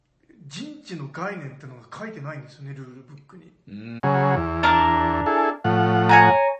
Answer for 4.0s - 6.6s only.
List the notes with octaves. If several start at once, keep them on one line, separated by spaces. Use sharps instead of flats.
C#3 F#3 G#4
E2
D4 A#4 A5
E4 G#4 A4
A2 F3 F#5
C#5 G#5 A#5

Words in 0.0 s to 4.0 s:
陣地の概念ってのが書いてないんですよね、ルールブックに。